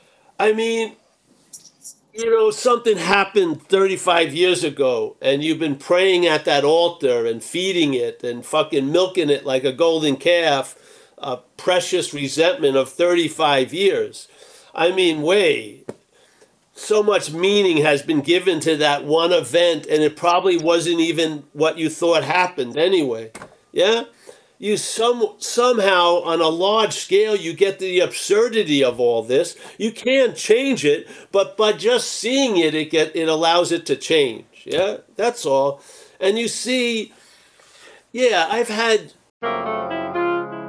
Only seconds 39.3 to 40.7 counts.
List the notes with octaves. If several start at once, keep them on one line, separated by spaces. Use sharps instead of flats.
F#2 C#3 F3 A3 A#3 C4 A#4
A3 A4
E4
C#3 F3 G#3 F4
E4